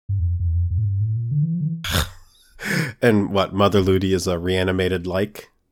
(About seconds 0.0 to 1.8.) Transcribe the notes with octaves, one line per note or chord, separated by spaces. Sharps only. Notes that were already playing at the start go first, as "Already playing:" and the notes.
G2
E2
F2
F2
E2
F2
F2
A2
G2
A2
A#2
D3
E3
F3
D3
E3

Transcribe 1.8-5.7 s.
and what, Mother Luti is a reanimated like